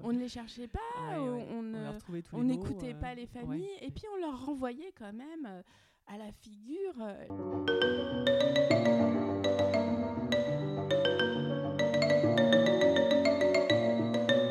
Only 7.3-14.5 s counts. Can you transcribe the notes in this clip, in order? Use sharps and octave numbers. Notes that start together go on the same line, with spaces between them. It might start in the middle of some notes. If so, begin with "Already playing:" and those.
Already playing: G2
F#3
G2
F#3 A#4
E2 B4
C#4
B2
B3 C#5
C#3 D5
C#4 D5
A#2 E5
A#3 D5
G2
G3
G2
B3 D5
G2 D5
A#3 E5
E2
A#3
B2
B3 D5
D3
G3
G2
E4 C#5
F#3 B4
A#3 B4
D3
C#4
G2
A#3 D5
D3 D5
E5
B3 D5
A#2
A#3 C#5
E3 C#5
F#3 D5
F#2 D5
A#3 C#5
F#2 D5
D4 E5
F#3 D5
C#4 E5
A#2 D5
A#3
A#2
B3 D5
B2 C#5